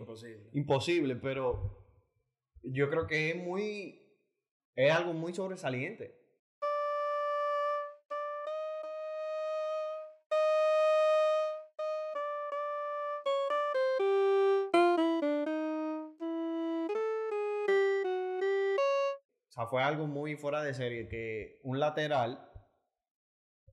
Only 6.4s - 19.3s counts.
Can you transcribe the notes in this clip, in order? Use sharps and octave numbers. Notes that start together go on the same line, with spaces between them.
D5
D5
D#5
D#5
D#5
D#5
D5
D5
C#5
D5
C5
G4
F4
E4
D4
D#4
E4
G#4
A4
G#4
G4
F#4
G4
C#5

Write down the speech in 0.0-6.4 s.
Imposible. Imposible, pero yo creo que es muy. Es algo muy sobresaliente.